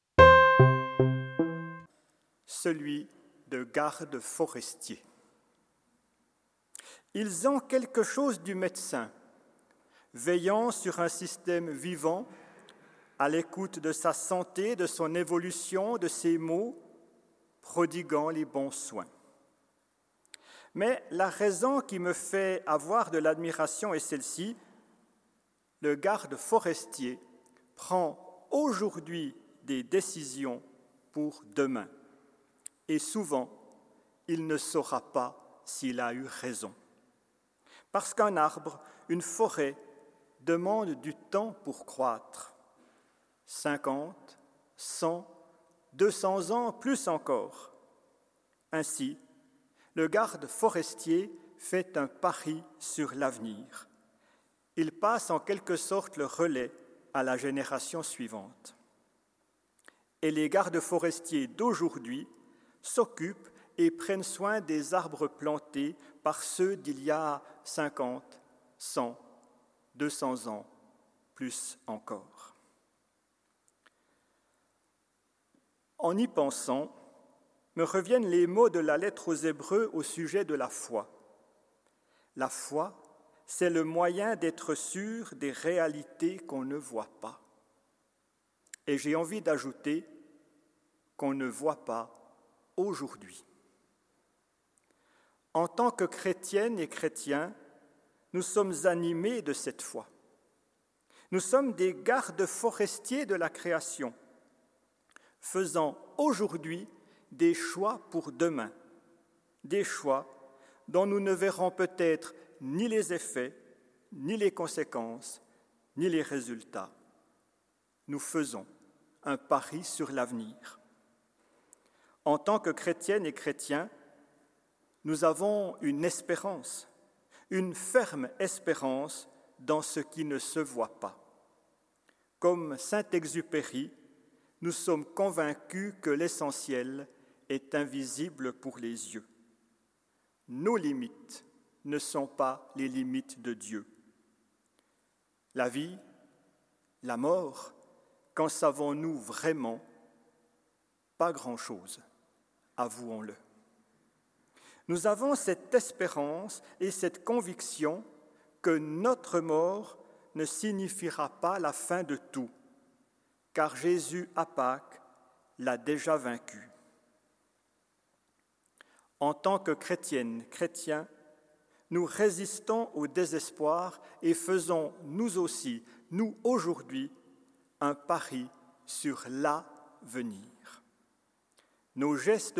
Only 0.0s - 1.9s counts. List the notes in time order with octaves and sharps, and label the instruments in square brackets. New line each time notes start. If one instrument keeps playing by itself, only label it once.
[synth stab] E2 [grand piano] C5
[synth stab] C3
C3
E3